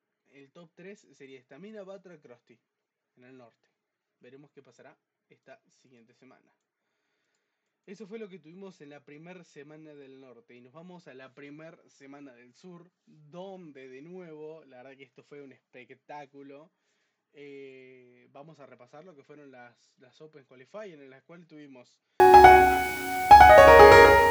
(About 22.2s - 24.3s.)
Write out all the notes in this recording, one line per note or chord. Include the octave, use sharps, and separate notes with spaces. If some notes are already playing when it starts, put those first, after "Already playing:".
Already playing: F#4 G#5
G#5
F#5
G#5
F#5
D#5
C#5
A#4
G#4
A#4
A#4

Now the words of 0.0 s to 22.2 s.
el top 3 sería Stamina, Batra, Krusty en el norte. Veremos qué pasará esta siguiente semana. Eso fue lo que tuvimos en la primera semana del norte y nos vamos a la primera semana del sur, donde de nuevo, la verdad que esto fue un espectáculo. Eh, vamos a repasar lo que fueron las, las Open Qualifying, en las cuales tuvimos